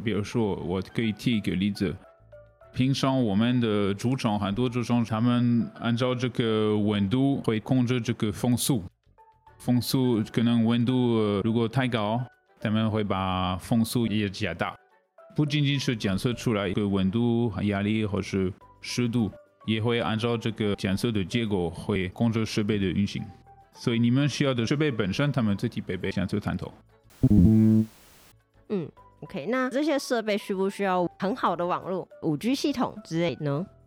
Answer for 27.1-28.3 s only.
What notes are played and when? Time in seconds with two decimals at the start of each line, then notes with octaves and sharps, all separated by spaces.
27.23 C3
27.30 G#2
27.37 F2
27.44 A2